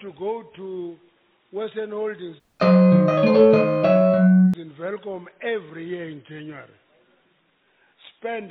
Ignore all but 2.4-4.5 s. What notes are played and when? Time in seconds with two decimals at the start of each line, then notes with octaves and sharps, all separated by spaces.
2.61 F#3 C5 D#5
2.92 D#3
3.08 D#5
3.17 C#5
3.23 A3 C5
3.35 A4 C#5
3.53 D#3 C5 D#5
3.83 F#3 C#5 E5
4.14 F#3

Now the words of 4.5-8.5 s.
in Welkom every year in January. Spend